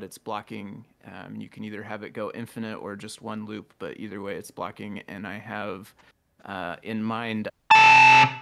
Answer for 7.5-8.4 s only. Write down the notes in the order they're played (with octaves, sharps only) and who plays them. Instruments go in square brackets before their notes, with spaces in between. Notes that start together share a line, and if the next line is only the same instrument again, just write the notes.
[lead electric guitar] C3 A5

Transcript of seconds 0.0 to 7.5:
it's blocking. Um, you can either have it go infinite or just one loop, but either way, it's blocking. And I have uh, in mind